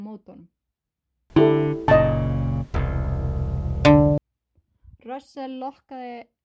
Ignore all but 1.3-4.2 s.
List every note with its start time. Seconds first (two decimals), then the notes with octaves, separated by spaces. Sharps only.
1.36 D3 E4 G4 A4
1.88 F#1 A#2 C#3 D#5 A5
2.74 E1 C2
3.85 D3